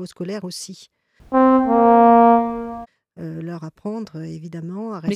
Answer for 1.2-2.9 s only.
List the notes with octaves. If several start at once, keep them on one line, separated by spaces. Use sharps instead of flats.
C4
A#3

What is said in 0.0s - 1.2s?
scolaire aussi.